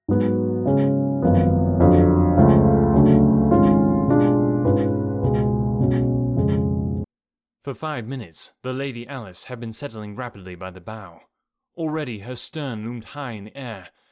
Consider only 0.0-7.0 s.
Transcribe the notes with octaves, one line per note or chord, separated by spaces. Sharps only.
G#2 F#3 B3 F#4
C#3 G#3 C#4
G#1 F#2 F3 B3
F2 D3 F#3
C#2 C#3 F3 A3 F4
D2 C#3 F#3 A3 D4
G#1 G#2 G#3 C#4 F4
B2 G#3 D4 F4 G#4
G#2 G#3 C#4 F4 B4
C#2 B2 G#3
B1 B2 G#3 C#4
F2 C#3 G#3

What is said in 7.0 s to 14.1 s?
For five minutes, the Lady Alice had been settling rapidly by the bow. Already her stern loomed high in the air,